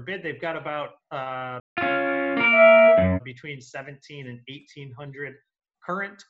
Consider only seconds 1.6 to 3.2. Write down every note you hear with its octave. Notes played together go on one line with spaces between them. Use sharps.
C#4 F4
A#3 A#4
E5
F#2